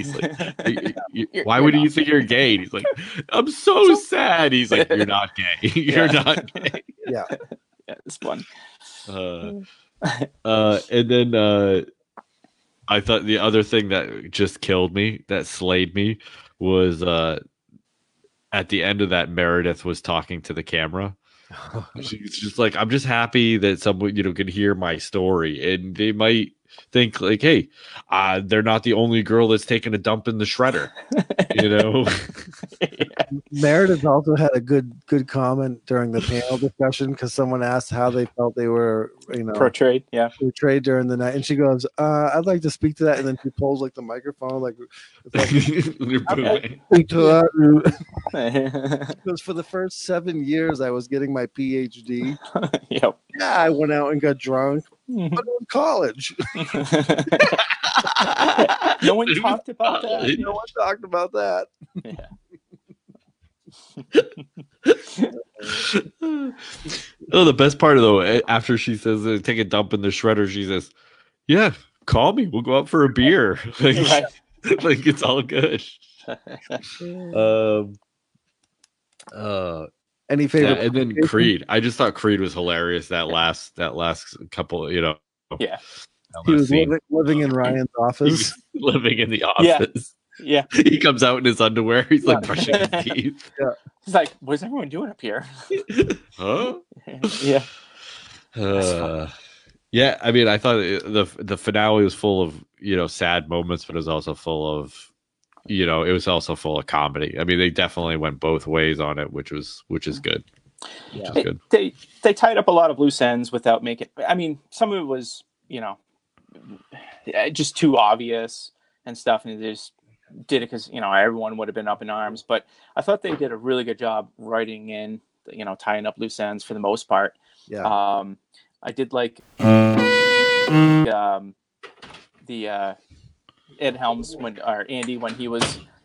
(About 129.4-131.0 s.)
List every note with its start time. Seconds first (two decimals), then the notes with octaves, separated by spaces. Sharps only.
129.61 A2
130.01 B4
130.71 D#3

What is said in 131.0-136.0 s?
um, the uh, Ed Helms when or Andy when he was